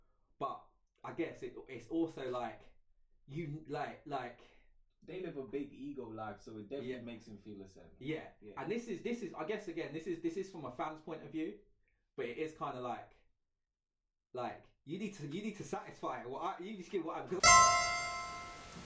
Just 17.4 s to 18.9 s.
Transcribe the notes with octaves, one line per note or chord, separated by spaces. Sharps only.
E5 F5 C6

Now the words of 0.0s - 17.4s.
But I guess it, it's also like you like like They live a big ego life, so it definitely Yeah. makes him feel a certain. Yeah. Yeah. And this is this is I guess again this is this is from a fan's point of view, but it is kind of like like you need to you need to satisfy what I you just give what because